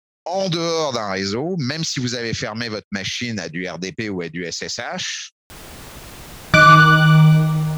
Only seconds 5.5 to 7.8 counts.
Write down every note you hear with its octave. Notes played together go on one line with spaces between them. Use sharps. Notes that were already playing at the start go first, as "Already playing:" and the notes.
D#3 D6 F#6